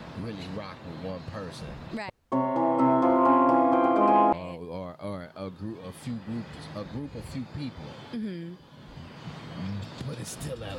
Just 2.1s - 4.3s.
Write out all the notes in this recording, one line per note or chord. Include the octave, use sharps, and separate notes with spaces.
C3 C#5
E3
C3 E5
F3
C#4
E3
F3 G5
G5
G#3 G5
G#5